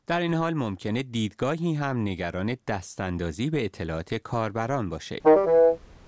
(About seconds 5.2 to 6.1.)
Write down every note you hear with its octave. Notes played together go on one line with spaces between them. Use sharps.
D#3
G3
E3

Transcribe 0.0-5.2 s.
در این حال ممکنه دیدگاهی هم نگران دستاندازی به اطلاعات کاربران باشه.